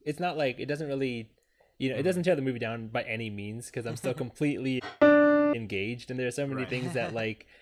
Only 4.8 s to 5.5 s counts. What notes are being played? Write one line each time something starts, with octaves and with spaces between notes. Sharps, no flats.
D4